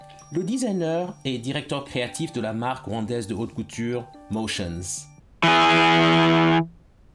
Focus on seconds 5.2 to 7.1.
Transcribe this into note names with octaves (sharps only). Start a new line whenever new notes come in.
E3 G#4